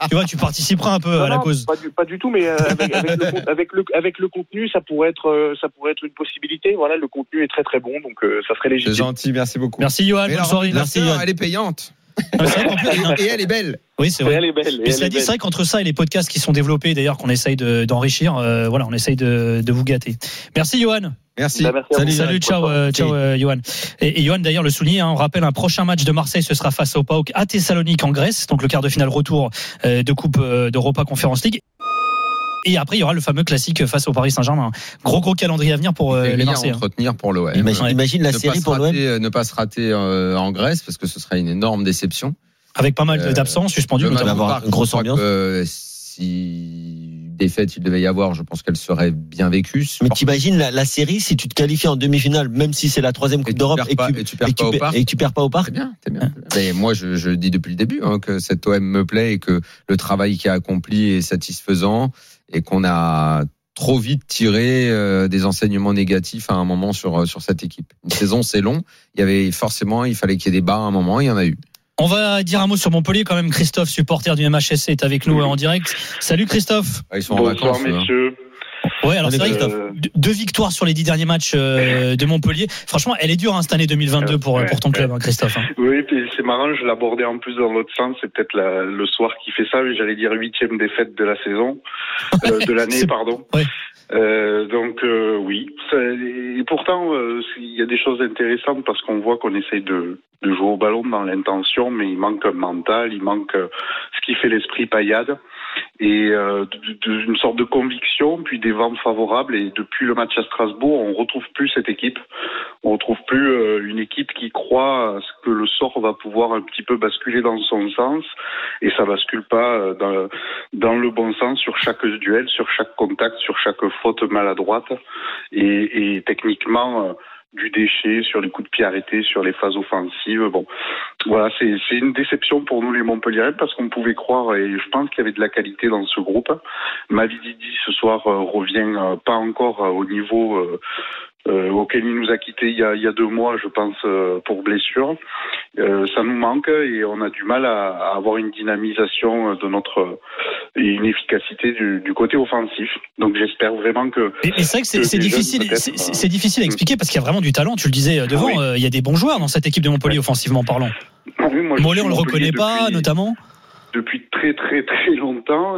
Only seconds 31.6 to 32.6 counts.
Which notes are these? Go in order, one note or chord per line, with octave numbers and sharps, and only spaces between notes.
D#6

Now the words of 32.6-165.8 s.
Et après, il y aura le fameux classique face au Paris Saint-Germain. Gros, gros calendrier à venir pour euh, Et les à Marseillais. hein. entretenir pour l'OM. Imagine, la ne série pour l'OM. rater, ne pas se rater euh, en Grèce parce que ce serait une énorme déception. Avec pas mal Euh, d'absents suspendus, Le match notamment. va avoir une grosse ambiance. que, euh, si défaite il devait y avoir, je pense qu'elle serait bien vécue. Mais t'imagines la, la série si tu te qualifies en demi-finale, même si c'est la troisième Coupe d'Europe et, pas- que tu- et tu perds et pas au parc. et que tu perds pas au parc. C'est bien, bien. Mais moi, je, je dis depuis le début hein, que cet OM me plaît et que le travail qui a accompli est satisfaisant et qu'on a trop vite tiré euh, des enseignements négatifs à un moment sur sur cette équipe. Une saison, c'est long. Il y avait forcément, il fallait qu'il y ait des bas à un moment. Il y en a eu. On va dire un mot sur Montpellier quand même. Christophe, supporter du MHSC, est avec nous euh, en direct. Salut Christophe. Ah, Ils sont en Bonsoir vacances. hein. messieurs. Ouais, alors c'est vrai que Euh, deux- victoires sur les dix derniers matchs euh, de Montpellier. Franchement, elle est dure hein, cette année 2022 pour, pour ton club, hein, Christophe. hein. oui, puis c'est marrant, je l'abordais en plus dans l'autre sens. C'est peut-être la- le soir qui fait ça. mais J'allais dire huitième défaite de la saison, euh, de l'année, pardon. ouais. Euh, donc euh, oui, et pourtant euh, il y a des choses intéressantes parce qu'on voit qu'on essaye de, de jouer au ballon dans l'intention, mais il manque un mental, il manque euh, ce qui fait l'esprit paillade et euh, de- de- une sorte de conviction, puis des ventes favorables. Et depuis le match à Strasbourg, on retrouve plus cette équipe. On retrouve plus euh, une équipe qui croit que le sort va pouvoir un petit peu basculer dans son sens, et ça bascule pas euh, dans, dans le bon sens sur chaque duel, sur chaque contact, sur chaque faute maladroite, et, et techniquement. euh, du déchet, sur les coups de pied arrêtés, sur les phases offensives. Bon, voilà, c'est une déception pour nous les Montpelliérains parce qu'on pouvait croire et je pense qu'il y avait de la qualité dans ce groupe. Mavididi ce soir euh, revient euh, pas encore euh, au niveau euh, euh, auquel il nous a quittés il y a, il y a deux mois, je pense, euh, pour blessure. Euh, ça nous manque et on a du mal à, à avoir une dynamisation de notre et une efficacité du, du côté offensif. Donc j'espère vraiment que. Et, et c'est vrai que c'est difficile, c'est- euh, difficile à expliquer parce qu'il y a vraiment du talent. Tu le disais euh, devant, oui. euh, il y a des bons joueurs dans cette équipe de Montpellier Ouais. offensivement parlant. Oui, moi, je Mollet, on le reconnaît pas, notamment. Depuis très très très longtemps.